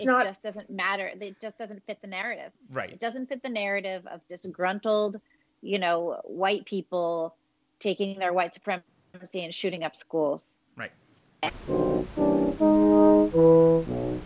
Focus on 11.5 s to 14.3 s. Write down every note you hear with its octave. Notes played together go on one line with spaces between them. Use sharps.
B1 B2 D3 D#3 G3 C5
E3 G3 A#3 C#4 D4
G#3 D#4
E3 B4
B1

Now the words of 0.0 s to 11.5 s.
it not, just doesn't matter. It just doesn't fit the narrative. Right. It doesn't fit the narrative of disgruntled, you know, white people taking their white supremacy and shooting up schools. Right. right.